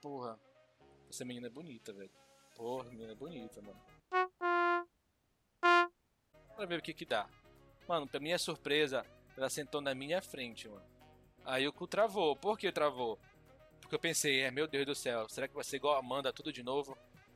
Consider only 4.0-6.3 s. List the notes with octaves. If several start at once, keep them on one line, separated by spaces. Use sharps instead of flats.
F#4
F4
F4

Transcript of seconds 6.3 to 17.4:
Bora ver o que que dá. Mano, pra minha surpresa, ela sentou na minha frente, mano. Aí o cu travou. Por que travou? Porque eu pensei, é, meu Deus do céu, será que vai ser igual a Amanda, tudo de novo?